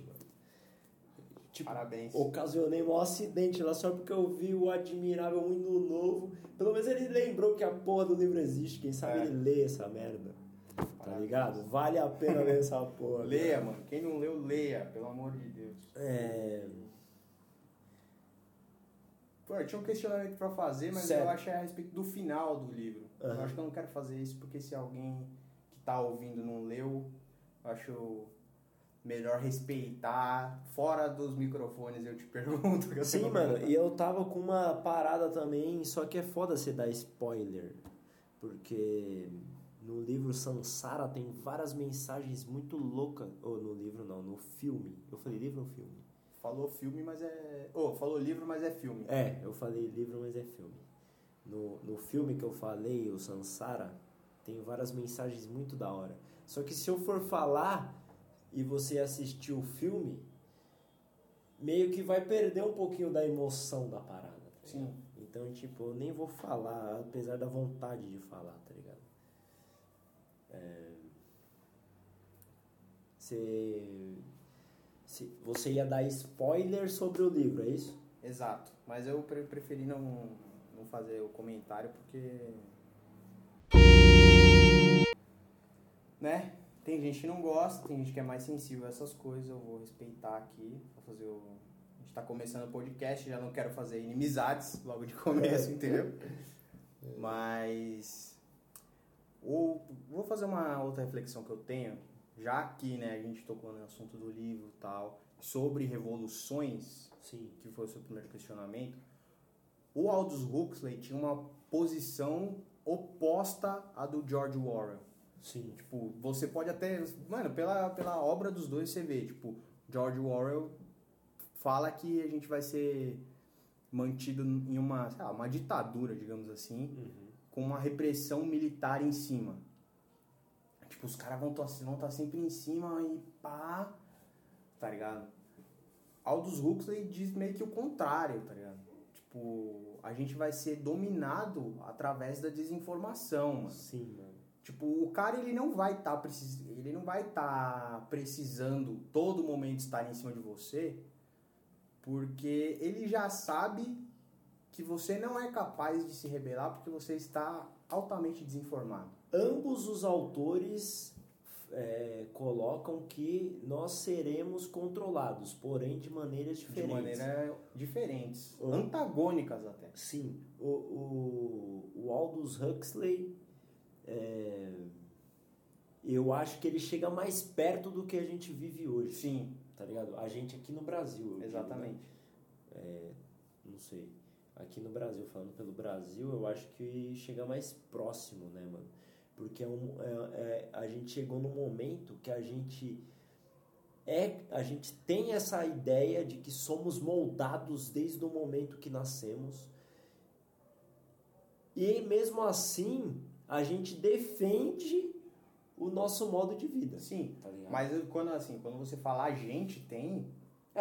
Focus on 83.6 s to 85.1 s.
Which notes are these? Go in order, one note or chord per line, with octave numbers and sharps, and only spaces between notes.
B1 F2 D3 F3 F#3 A#4